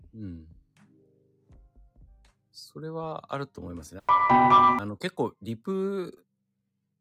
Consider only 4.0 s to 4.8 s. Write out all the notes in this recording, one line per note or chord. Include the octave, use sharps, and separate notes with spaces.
B5 D6
B2 G5 B5
B5 D6